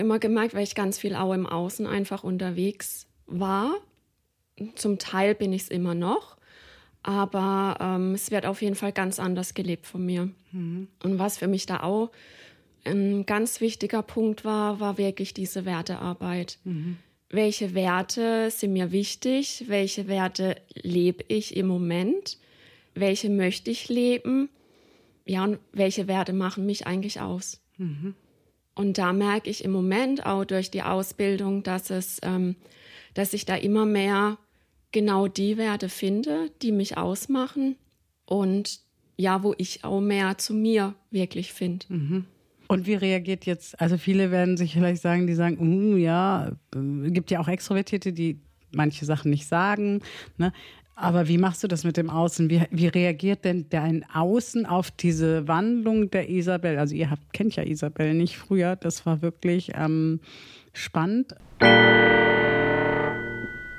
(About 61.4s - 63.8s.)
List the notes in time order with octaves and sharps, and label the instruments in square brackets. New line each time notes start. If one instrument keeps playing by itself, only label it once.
[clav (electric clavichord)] A#2 G3 A#3 [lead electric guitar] D#3 A4 [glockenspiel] F#6 B6 G7